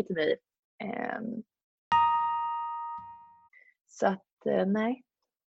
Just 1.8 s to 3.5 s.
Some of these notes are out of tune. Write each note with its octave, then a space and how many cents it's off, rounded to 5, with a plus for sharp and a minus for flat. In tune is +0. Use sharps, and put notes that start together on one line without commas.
A#5 +5 D#6 +0